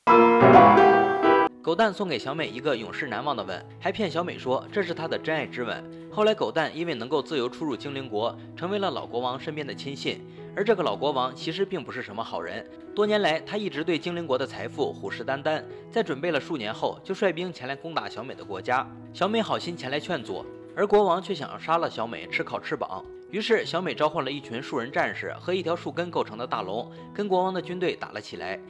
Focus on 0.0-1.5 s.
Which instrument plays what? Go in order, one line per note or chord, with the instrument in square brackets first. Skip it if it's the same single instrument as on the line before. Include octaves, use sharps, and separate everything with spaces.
[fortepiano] A#3 F4 [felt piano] B5 E6
[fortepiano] B1 G#2 B2 [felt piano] G4 C#5 E5
[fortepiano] E4 B4 [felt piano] F5 F#5 C#6
[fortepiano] G4 [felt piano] G6
[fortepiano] E4 G4 B4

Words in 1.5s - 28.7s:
狗蛋送给小美一个永世难忘的吻，还骗小美说这是他的真爱之吻。后来，狗蛋因为能够自由出入精灵国，成为了老国王身边的亲信。而这个老国王其实并不是什么好人，多年来他一直对精灵国的财富虎视眈眈，在准备了数年后，就率兵前来攻打小美的国家。小美好心前来劝阻，而国王却想要杀了小美吃烤翅膀。于是，小美召唤了一群树人战士和一条树根构成的大龙，跟国王的军队打了起来。